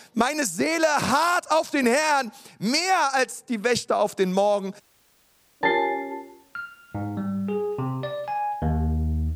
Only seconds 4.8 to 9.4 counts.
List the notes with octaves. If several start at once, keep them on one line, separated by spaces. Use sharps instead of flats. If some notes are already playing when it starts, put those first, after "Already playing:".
C#4 F4 G4 A#4 A5 C7
F6
G#2
G3
G#4
C3
D5
G#5
D#2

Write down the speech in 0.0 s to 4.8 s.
Meine Seele hart auf den Herrn. Mehr als die Wächter auf den Morgen.